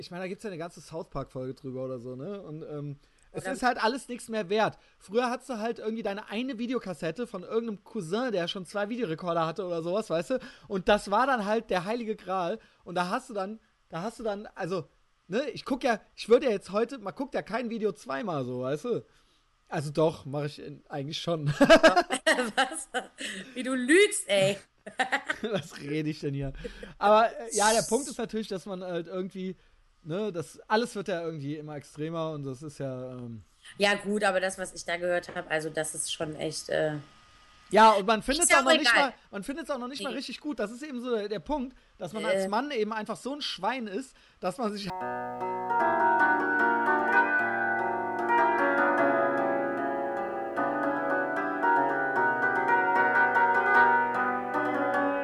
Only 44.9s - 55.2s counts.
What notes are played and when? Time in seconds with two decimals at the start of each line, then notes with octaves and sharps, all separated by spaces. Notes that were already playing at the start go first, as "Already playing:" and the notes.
Already playing: F#3 F#4
45.01 B2
45.41 F#3
45.70 A#4
45.79 A#2 E4 G4
45.99 F#4 A#4
46.19 G3 D4 F#4
46.40 F#4 A#4
46.59 A#2 F#4 A#4
46.86 D4 F#4
46.99 G3
47.08 G4 A#4 B4
47.39 A#2
47.79 F#3
48.19 A#2
48.29 A#4
48.38 E4 G4
48.58 F#3 C#4
48.78 B3 D4
48.97 C#3 C#4 E4
49.37 G3
49.77 C#3
50.17 G3
50.56 C#3 B3 D4
50.83 C#4 E4
50.96 E3
51.10 D4 F#4
51.36 G3 E4 G4
51.63 F#4 A#4
51.76 C#3
51.89 G4 B4
52.16 B2 F#4 A#4
52.42 G4 B4
52.55 F#3
52.68 F#4 A#4
52.95 B2 F#4 A#4
53.15 G4 B4
53.35 F#3 F#4 A#4
53.54 G4 B4
53.66 G4
53.74 B2 F#4 A#4
54.14 G3 B3
54.54 B2 B3 D4
54.65 B3
54.74 C#4
54.94 G3 C#4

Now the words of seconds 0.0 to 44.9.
ich meine, da gibt's ja eine ganze South Park-Folge drüber oder so, ne? Und ähm, es ist halt alles nichts mehr wert. Früher hattest du halt irgendwie deine eine Videokassette von irgendeinem Cousin, der schon zwei Videorekorder hatte oder sowas, weißt du? Und das war dann halt der heilige Gral. Und da hast du dann, da hast du dann, also, ne, ich guck ja, ich würde ja jetzt heute, man guckt ja kein Video zweimal so, weißt du? Also doch, mache ich in, eigentlich schon. Was? Wie du lügst, ey. Was rede ich denn hier? Aber äh, ja, der Punkt ist natürlich, dass man halt irgendwie, ne, das alles wird ja irgendwie immer extremer und das ist ja, ähm, Ja, gut, aber das, was ich da gehört habe, also das ist schon echt. Äh, ja, und man findet es auch noch nicht mal, man findet es auch noch nicht mal richtig gut. Das ist eben so der, der Punkt, dass man Äh. als Mann eben einfach so ein Schwein ist, dass man sich